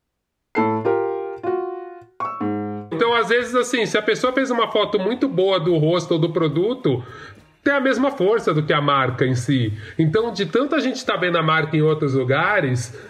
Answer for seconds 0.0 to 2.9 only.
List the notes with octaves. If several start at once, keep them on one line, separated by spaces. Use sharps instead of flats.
A2 A4 C7
F4 G4 A#4
F4 F#4
C#6 E6
G#2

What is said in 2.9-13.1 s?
Então, às vezes, assim, se a pessoa fez uma foto muito boa do rosto ou do produto, tem a mesma força do que a marca em si. Então, de tanto a gente estar tá vendo a marca em outros lugares,